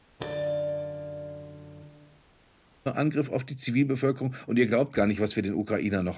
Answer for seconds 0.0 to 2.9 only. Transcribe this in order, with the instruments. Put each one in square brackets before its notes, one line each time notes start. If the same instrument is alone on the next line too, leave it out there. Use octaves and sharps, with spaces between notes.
[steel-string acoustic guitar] F#2 D3 E4 F4 D5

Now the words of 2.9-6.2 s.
ein Angriff auf die Zivilbevölkerung und ihr glaubt gar nicht, was wir den Ukrainern noch